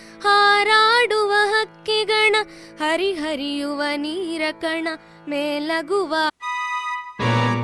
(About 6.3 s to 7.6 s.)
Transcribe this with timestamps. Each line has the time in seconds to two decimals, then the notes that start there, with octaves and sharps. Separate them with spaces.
6.42 B5 D#6
7.20 A#2 G#3 B3 C#5 A#5 B5 D6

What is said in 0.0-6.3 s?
ಹಾರಾಡುವ ಹಕ್ಕಿಗಣ ಹರಿಹರಿಯುವ ನೀರ ಕಣ, ಮೇಲಗುವ